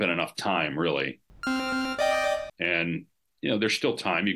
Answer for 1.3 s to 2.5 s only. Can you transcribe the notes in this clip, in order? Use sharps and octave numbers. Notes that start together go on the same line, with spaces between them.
C4 F6
D5 D#5 G5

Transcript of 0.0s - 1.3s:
been enough time, really.